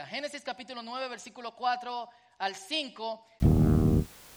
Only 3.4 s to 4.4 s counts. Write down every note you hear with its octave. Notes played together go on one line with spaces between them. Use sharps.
D1 G1 D#2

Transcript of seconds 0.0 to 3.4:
Génesis capítulo 9, versículo 4 al 5,